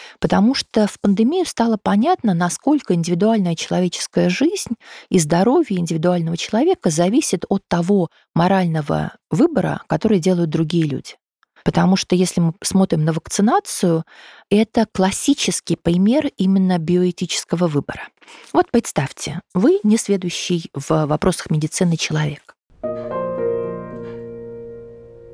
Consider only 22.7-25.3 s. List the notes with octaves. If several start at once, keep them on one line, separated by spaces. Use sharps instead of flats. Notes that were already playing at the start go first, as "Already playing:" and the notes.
A#2 D#5
D5
F3 C5
A#2 A#4
F3
A#2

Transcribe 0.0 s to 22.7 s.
Потому что в пандемию стало понятно, насколько индивидуальная человеческая жизнь и здоровье индивидуального человека зависит от того морального выбора, который делают другие люди. Потому что если мы смотрим на вакцинацию, это классический пример именно биоэтического выбора. Вот представьте, вы несведущий в вопросах медицины человек.